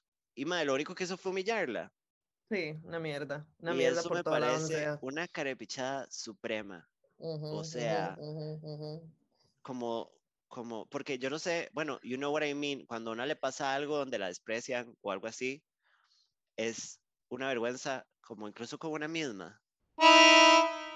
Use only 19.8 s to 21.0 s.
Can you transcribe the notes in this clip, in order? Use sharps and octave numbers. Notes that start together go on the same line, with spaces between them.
D#4 E4